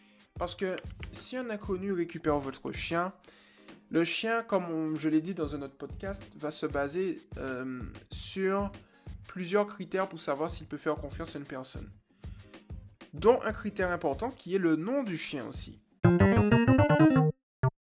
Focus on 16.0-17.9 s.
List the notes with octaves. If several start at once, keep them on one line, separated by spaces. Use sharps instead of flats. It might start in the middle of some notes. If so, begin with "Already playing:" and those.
A#2 F3
G2 G3
A#3
G#2 G#3
C3 A#3
A#2 C4
G#2 D4
D#3 D4
D3 D#4
C4
D#3
C3